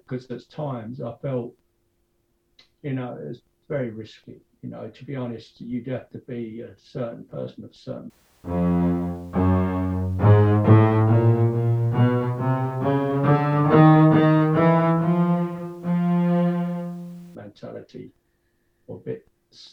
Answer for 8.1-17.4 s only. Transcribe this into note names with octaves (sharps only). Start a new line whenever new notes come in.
F2
F#2
G#2
A2
A#2
A#2
B2
C3
C#3
D3
D#3
D#3
E3
F3
F3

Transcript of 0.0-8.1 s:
because at times I felt you know, it's very risky. You know, to be honest, you'd have to be a certain person of a certain